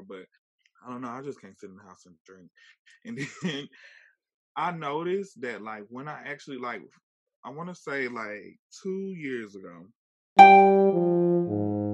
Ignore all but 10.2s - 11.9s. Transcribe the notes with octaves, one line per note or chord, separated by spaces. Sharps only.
G3 G5
F3
G#2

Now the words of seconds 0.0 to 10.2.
But I don't know. I just can't sit in the house and drink. And then I noticed that like when I actually like, I want to say like two years ago,